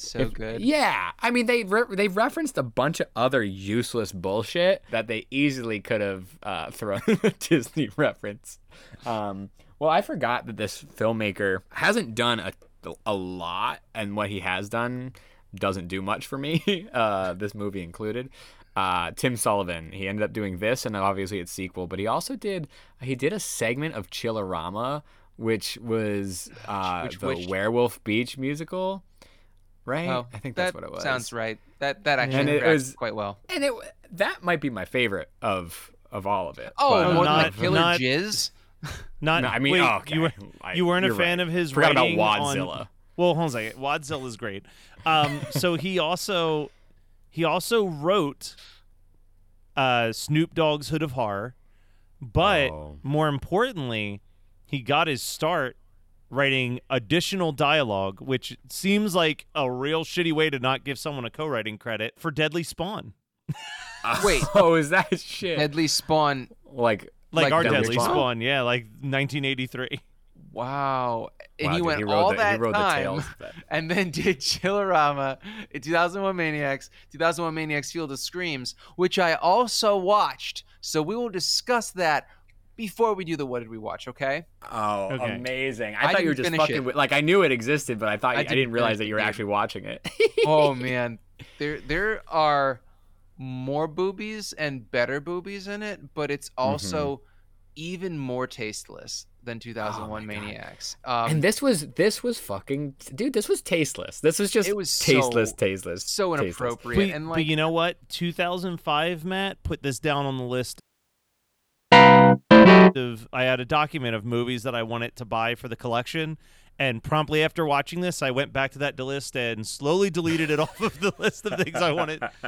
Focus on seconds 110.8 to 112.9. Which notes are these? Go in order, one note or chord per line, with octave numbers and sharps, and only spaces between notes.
C2 B4 F5 G5 A#5 B5
A3 E4 C5 D5
F#3 E4 F#4 G4 A4 D#5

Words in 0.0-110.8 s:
so good. Yeah, I mean they re- they referenced a bunch of other useless bullshit that they easily could have uh, thrown a Disney reference. Um, well, I forgot that this filmmaker hasn't done a a lot, and what he has done doesn't do much for me. Uh, this movie included. Uh, Tim Sullivan. He ended up doing this, and obviously its sequel. But he also did he did a segment of Chillerama, which was uh, Which- the which- Werewolf Beach musical. Right? Oh, I think that's that what it was. Sounds right. That that actually And it tracks was- quite well. And it that might be my favorite of of all of it. Oh, But- more not- than like Killer not- Jizz. Not. No, I mean, wait, oh, okay. you were you weren't a fan right. of his Forgot about writing on- Wadzilla. well, hold on a second. Wadzilla is great. Um, so he also he also wrote uh, Snoop Dogg's Hood of Horror, but Oh. more importantly, he got his start writing additional dialogue, which seems like a real shitty way to not give someone a co-writing credit for Deadly Spawn, Wait, oh, is that shit? Deadly Spawn. like, like, Like our Deadly Deadly Spawn? Spawn, yeah, like 1983. Wow. And Wow, he dude, went he all the- that wrote the time tales of that. and then did Chillerama 2001 Maniacs, 2001 Maniacs Field of Screams, which I also watched. So we will discuss that before we do the what did we watch, okay? oh, Okay. amazing! I, I thought you were just fucking it. with. Like, I knew it existed, but I thought I I, didn't didn't realize finish that you were dude. actually watching it. oh man. There there are more boobies and better boobies in it, but it's mm-hmm. also even more tasteless than 2001 Maniacs. Um, and this was this was fucking dude. This was tasteless. This was just It was tasteless, so- tasteless, so tasteless. inappropriate But, and but like you know what? 2005, Matt, put this down on the list